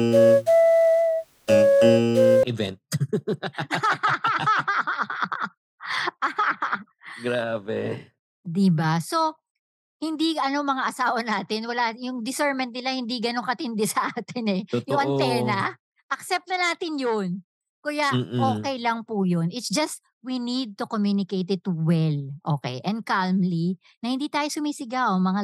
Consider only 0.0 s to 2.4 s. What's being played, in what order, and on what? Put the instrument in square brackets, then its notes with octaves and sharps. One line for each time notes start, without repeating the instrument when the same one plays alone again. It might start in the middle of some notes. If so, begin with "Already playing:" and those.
Already playing: [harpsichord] A#2
[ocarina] C#5
E5
[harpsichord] G#2 [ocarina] C#5
[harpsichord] A#2
[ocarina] C5